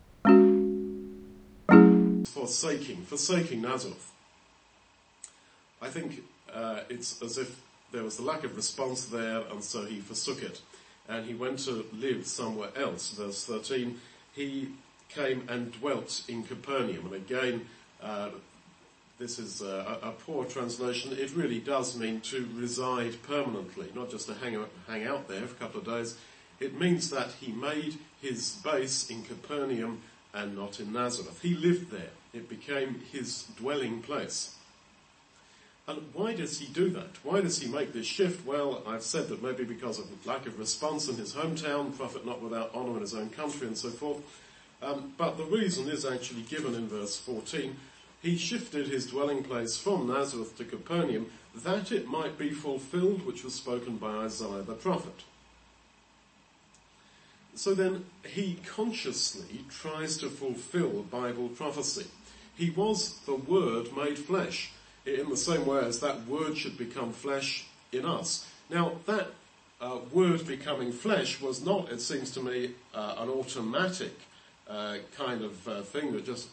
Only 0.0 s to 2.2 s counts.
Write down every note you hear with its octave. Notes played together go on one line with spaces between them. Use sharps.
G#3 C#4 F#4
F#3 A3 C#4 E4 G#4